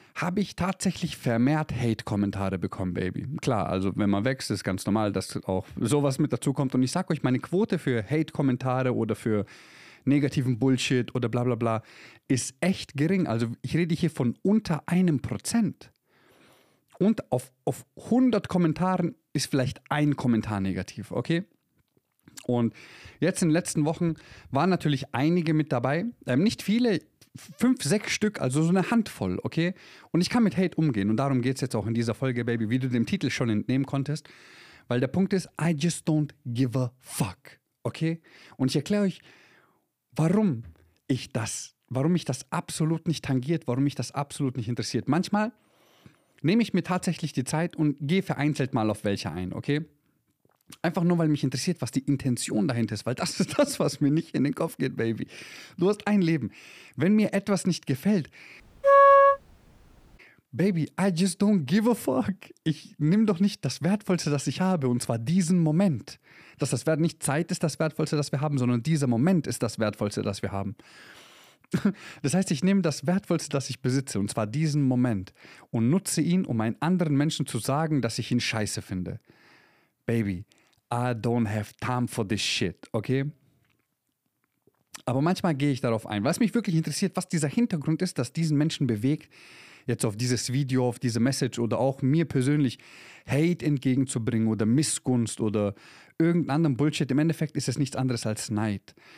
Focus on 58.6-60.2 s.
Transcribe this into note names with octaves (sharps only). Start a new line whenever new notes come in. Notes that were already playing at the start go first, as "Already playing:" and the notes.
C#5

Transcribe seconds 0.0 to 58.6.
habe ich tatsächlich vermehrt Hate-Kommentare bekommen, Baby. Klar, also wenn man wächst, ist ganz normal, dass auch sowas mit dazu kommt. Und ich sage euch, meine Quote für Hate-Kommentare oder für negativen Bullshit oder bla bla bla ist echt gering. Also ich rede hier von unter einem Prozent. Und auf, auf 100 Kommentaren ist vielleicht ein Kommentar negativ, okay? Und jetzt in den letzten Wochen waren natürlich einige mit dabei. Ähm, nicht viele, fünf, sechs Stück, also so eine Handvoll, okay? Und ich kann mit Hate umgehen und darum geht es jetzt auch in dieser Folge, Baby, wie du dem Titel schon entnehmen konntest. Weil der Punkt ist, I just don't give a fuck, okay? Und ich erkläre euch, warum ich das, warum mich das absolut nicht tangiert, warum mich das absolut nicht interessiert. Manchmal nehme ich mir tatsächlich die Zeit und gehe vereinzelt mal auf welche ein, okay? Einfach nur, weil mich interessiert, was die Intention dahinter ist, weil das ist das, was mir nicht in den Kopf geht, Baby. Du hast ein Leben. Wenn mir etwas nicht gefällt,